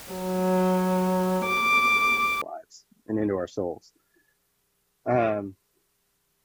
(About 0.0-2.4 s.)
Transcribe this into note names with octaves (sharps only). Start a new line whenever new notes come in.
F#3
D6